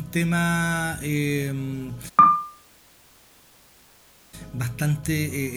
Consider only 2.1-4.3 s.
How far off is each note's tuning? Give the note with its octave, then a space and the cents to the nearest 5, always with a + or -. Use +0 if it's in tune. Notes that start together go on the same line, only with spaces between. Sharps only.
D6 +30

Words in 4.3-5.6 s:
bastante eh,